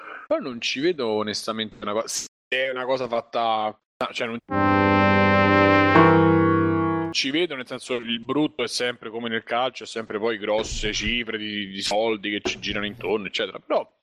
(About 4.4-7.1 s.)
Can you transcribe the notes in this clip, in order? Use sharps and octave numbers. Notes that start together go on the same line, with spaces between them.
E2 G2 G3 C4 D4
E3 A#4 C#6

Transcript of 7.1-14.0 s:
ci vedo nel senso il brutto è sempre come nel calcio è sempre poi grosse cifre di, di soldi che ci girano intorno eccetera però